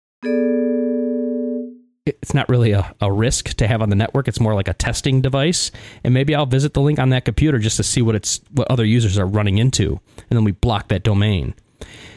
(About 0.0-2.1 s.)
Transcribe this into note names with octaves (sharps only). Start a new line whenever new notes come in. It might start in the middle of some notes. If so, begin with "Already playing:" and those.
B3 G#4 A4 D5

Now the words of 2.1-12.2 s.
it's not really a, a risk to have on the network. It's more like a testing device. And maybe I'll visit the link on that computer just to see what it's what other users are running into. And then we block that domain.